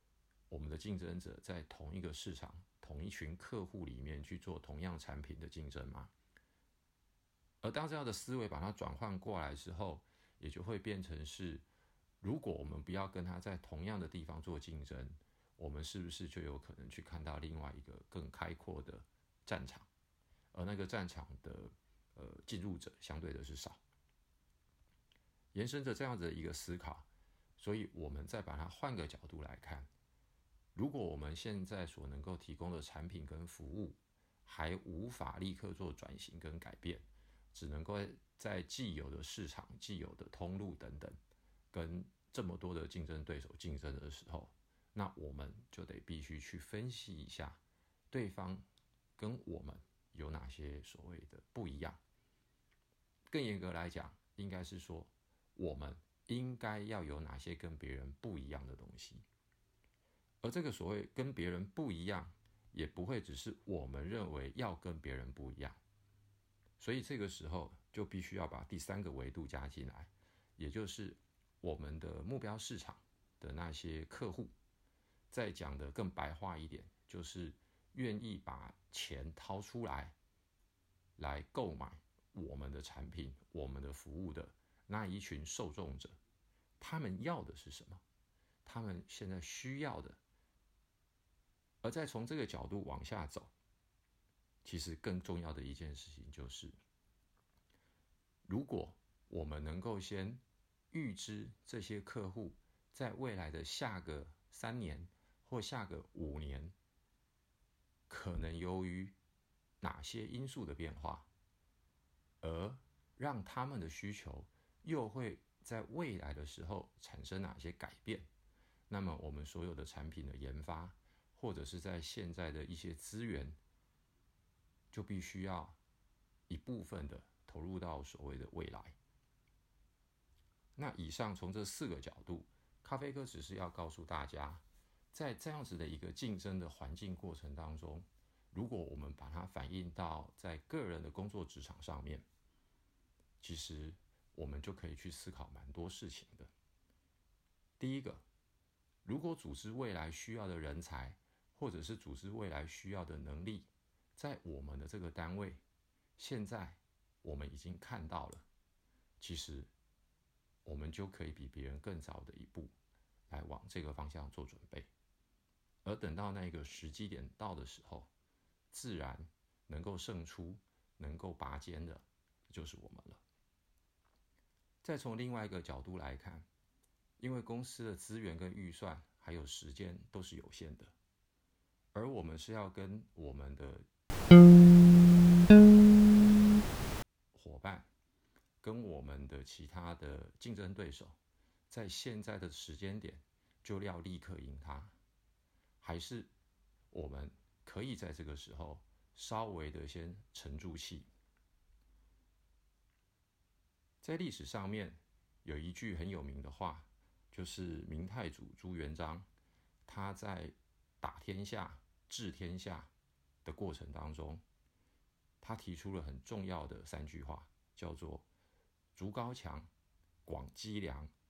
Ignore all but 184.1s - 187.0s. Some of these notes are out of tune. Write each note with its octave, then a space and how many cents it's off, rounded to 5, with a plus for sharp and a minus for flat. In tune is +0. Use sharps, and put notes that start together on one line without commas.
F3 +0
G#3 +15